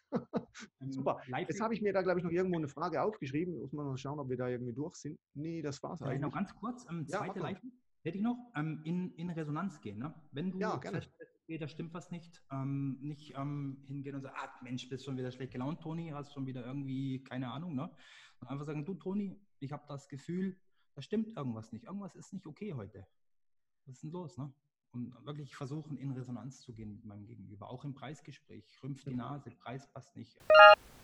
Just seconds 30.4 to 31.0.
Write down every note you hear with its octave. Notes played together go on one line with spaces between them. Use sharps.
D#5 G#5 F6